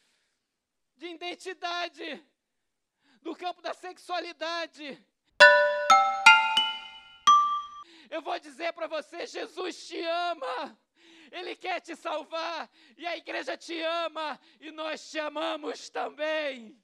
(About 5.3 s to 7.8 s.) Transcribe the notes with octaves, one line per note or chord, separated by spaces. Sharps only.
D5 B5 F#6 A6
G5 E6
A5 F6 C7 D#7 F7
F#7
D6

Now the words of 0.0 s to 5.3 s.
de identidade, do campo da sexualidade,